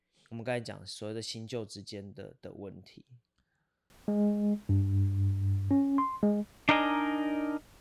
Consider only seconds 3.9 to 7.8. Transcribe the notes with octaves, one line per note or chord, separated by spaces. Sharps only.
G#3
G2
C#4
C6
G#3
D4 D#4 A#4 D#5 G5 G#5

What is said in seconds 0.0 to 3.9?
我们刚才讲所谓的新旧之间的的问题？